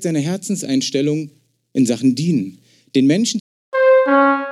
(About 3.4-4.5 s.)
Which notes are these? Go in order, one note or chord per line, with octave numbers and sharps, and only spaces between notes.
C5
C#4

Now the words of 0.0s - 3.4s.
seine Herzenseinstellung in Sachen Dienen. Den Menschen